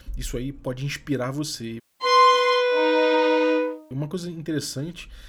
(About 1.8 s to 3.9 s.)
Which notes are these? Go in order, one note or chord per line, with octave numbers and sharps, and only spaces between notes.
B4 C6
D#4